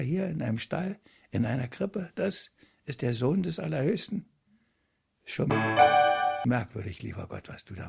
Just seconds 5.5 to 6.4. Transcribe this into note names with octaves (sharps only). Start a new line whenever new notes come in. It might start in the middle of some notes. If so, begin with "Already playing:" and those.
A2
D5 F#5 G5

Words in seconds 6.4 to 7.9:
merkwürdig, lieber Gott, was du da